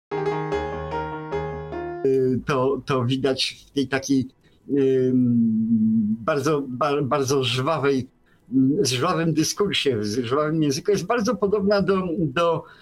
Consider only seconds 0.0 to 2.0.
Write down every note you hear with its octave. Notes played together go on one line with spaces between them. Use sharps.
D#3 G#4
G4
G#4
D#3
D#2 G#4
D#2
D#3 A#4
D#3
D#2 G#4
D#2
D#3 F4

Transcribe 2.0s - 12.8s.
to, to widać w tej takiej bardzo, bardzo żwawej żwawym dyskursie, w żwawym języku jest bardzo podobna do, do